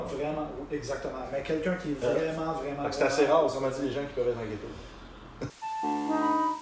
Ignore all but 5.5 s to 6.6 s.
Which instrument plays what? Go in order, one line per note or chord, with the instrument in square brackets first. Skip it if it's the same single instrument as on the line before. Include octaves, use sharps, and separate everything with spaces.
[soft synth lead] A5
[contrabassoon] D2
[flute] D#4
[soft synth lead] B5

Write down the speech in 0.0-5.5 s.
Vraiment, exactement. Mais quelqu'un qui est Euh, vraiment, vraiment. C'est assez rare, autrement dit, les gens qui peuvent être en keto.